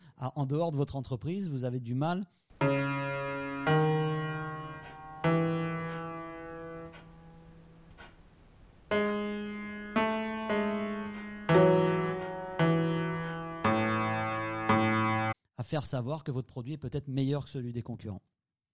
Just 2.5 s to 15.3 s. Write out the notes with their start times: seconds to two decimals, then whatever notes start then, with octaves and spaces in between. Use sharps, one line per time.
2.61 C#3
3.67 D#3
5.24 E3
8.91 G#3
9.96 A3
10.49 G#3
11.49 E3
11.55 F#3
12.59 E3
13.64 A2
14.69 A2